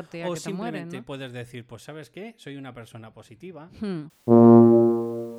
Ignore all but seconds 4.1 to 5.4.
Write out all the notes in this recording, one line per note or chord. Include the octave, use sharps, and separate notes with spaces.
A#2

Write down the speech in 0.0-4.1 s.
O que te simplemente ¿no? puedes decir, pues sabes qué, soy una persona positiva, Hmm.